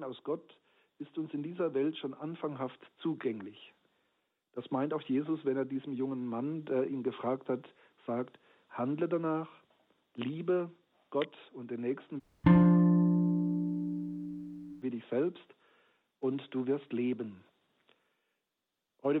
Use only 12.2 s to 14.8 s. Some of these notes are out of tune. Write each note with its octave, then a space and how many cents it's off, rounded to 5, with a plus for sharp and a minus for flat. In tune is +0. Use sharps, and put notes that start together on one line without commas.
F3 +0 D4 +0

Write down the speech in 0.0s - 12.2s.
aus Gott ist uns in dieser Welt schon anfanghaft zugänglich. Das meint auch Jesus, wenn er diesem jungen Mann, der ihn gefragt hat, sagt, handle danach, liebe Gott und den Nächsten